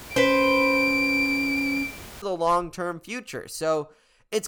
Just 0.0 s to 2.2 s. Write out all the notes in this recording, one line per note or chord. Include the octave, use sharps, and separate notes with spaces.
C#4 B4 C5 D7